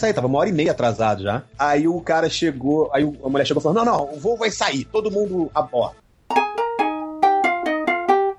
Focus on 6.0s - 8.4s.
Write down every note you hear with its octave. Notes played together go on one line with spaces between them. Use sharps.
A#5
G#4 G#5
A#4 A#5
D#4 G#4 G#5
G4 G5
F4 F5
D#4 D#5
F4 F5
G4 G5